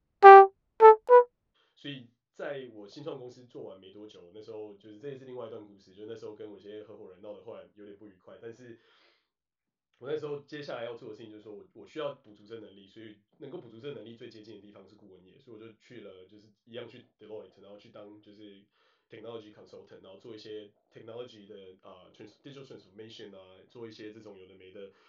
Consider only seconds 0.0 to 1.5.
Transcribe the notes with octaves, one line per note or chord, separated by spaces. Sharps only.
G4
A4
B4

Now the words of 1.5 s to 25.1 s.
所以在我新创公司做完没多久，那时候就是这也是另外一段故事，就那时候跟我一些合伙人闹得后来有点不愉快，但是。我那时候接下来要做的事情就是说我我需要补足这能力，所以能够补足这能力最接近的地方是顾问业，所以我就去了，就是一样去 Deloitte，然后去当就是 technology consultant，然后做一些 technology 的啊、uh, digital transformation 啊，做一些这种有的没的